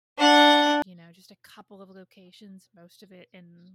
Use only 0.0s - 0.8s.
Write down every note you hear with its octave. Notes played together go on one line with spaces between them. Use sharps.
D4 F#5